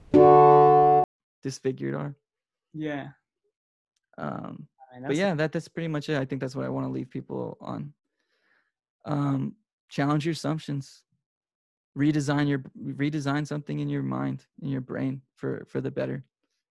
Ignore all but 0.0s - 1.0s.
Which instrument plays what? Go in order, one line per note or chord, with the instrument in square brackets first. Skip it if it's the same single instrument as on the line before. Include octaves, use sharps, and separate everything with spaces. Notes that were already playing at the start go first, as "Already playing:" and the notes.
[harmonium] D3 [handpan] D4 F#4